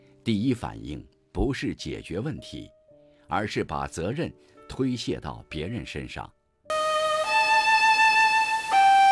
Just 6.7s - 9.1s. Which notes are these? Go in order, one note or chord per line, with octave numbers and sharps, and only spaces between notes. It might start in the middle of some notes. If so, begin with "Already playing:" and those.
Already playing: D#5
A5
G5